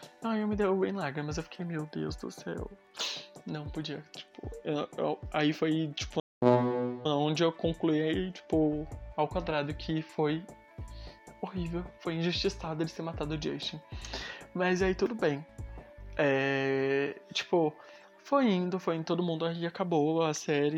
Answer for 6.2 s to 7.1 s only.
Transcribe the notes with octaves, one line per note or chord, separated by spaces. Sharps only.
B2